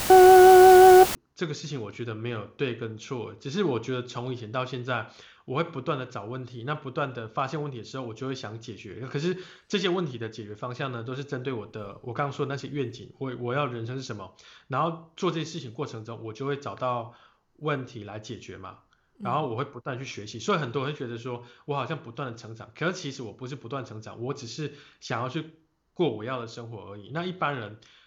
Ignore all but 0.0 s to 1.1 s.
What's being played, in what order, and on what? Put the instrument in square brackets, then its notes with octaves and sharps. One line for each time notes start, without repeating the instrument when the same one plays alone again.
[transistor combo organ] F#4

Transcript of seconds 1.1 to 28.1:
这个事情我觉得没有对跟错，只是我觉得从以前到现在，我会不断的找问题，那不断的发现问题的时候，我就会想解决。可是这些问题的解决方向呢，都是针对我的我刚刚说的那些愿景，我我要人生是什么，然后做这些事情过程中，我就会找到问题来解决嘛。然后我会不断去学习，所以很多人会觉得说我好像不断的成长，可是其实我不是不断成长，我只是想要去过我要的生活而已。那一般人